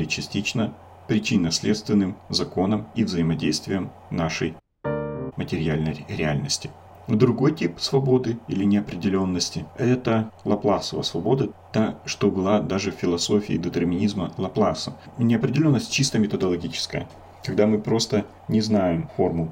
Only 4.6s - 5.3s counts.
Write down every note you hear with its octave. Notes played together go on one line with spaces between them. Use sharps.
D2 A#4 D5
C3